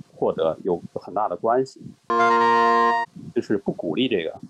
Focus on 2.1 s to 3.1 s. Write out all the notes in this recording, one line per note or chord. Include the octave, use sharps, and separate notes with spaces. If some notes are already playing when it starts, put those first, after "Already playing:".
Already playing: A#3 F4
F5
A#5
A#5